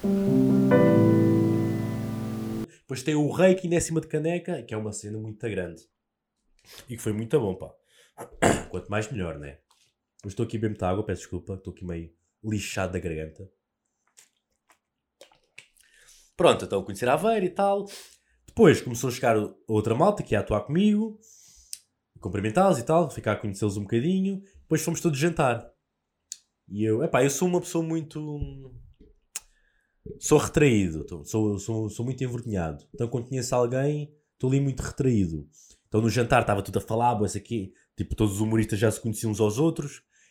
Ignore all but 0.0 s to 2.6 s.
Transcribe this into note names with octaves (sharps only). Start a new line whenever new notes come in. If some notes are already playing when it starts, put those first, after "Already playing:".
G3
C3
G3
A1 B4 D5
A2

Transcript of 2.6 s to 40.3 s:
Depois tem o rei que ainda é acima de caneca, que é uma cena muito grande. E que foi muito bom, pá. Quanto mais melhor, né? Mas estou aqui bem muita água, peço desculpa, estou aqui meio lixado da garganta. Pronto, então conhecer a Aveiro e tal. Depois começou a chegar outra malta que ia atuar comigo, cumprimentá-los e tal, ficar a conhecê-los um bocadinho. Depois fomos todos jantar. E eu, epá, eu sou uma pessoa muito. Sou retraído, sou, sou, sou muito envergonhado. Então quando conheço alguém, estou ali muito retraído. Então no jantar estava tudo a falar, esse aqui, tipo, todos os humoristas já se conheciam uns aos outros.